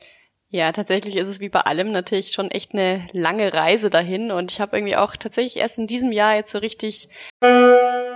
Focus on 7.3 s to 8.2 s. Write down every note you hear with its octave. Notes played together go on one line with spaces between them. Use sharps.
B3